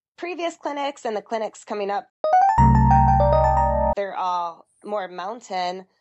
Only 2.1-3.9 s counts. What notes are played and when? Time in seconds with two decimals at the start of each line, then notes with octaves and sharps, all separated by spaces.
2.24 D#5
2.33 F#5
2.41 G5
2.49 A5
2.58 C2 C3 F#3 A3 A#5
2.75 A5
2.91 G5
3.08 G5
3.20 D5
3.33 D#5
3.44 A5
3.57 A#5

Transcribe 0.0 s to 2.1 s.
previous clinics and the clinics coming up.